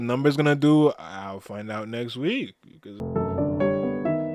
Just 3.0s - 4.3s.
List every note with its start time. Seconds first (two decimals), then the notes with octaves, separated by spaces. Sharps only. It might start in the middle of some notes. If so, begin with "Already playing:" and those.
Already playing: F1
3.16 F#2 A4
3.38 D3 D5
3.60 G3 C#5
3.83 B3
4.05 D#3 E5